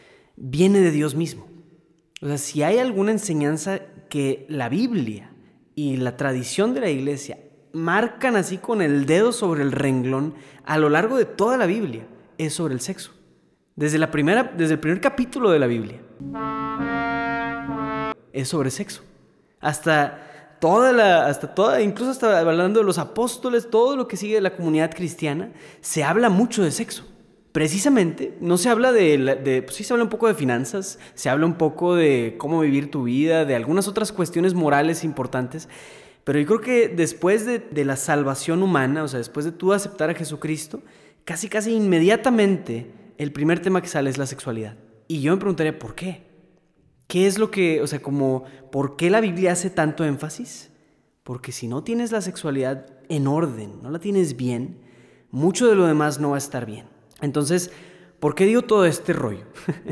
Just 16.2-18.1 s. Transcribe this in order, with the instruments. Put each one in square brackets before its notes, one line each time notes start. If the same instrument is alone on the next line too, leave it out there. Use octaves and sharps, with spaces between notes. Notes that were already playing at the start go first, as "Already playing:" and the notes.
Already playing: [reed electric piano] C#2 C#3 G3 C#4
[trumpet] A3
[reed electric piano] C#2 C#3 G3 C#4 [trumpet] A#3
[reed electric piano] C#2 C#3 G3 C#4 [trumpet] A3